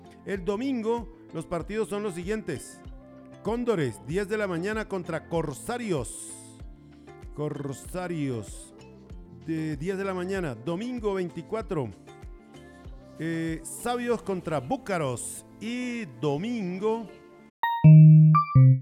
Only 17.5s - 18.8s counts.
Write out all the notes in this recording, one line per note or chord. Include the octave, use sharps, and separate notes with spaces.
A#5
D#3
D6
C3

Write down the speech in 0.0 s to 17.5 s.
El domingo los partidos son los siguientes. Cóndores, 10 de la mañana contra Corsarios. Corsarios, de 10 de la mañana. Domingo 24. eh, Sabios contra Búcaros. Y domingo,